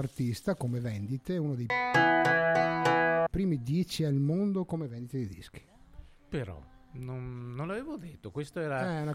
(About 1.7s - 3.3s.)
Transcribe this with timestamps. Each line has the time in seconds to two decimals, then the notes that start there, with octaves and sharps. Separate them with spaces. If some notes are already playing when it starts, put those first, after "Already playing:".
Already playing: B3
1.94 E3
2.25 E3
2.55 B3
2.85 E3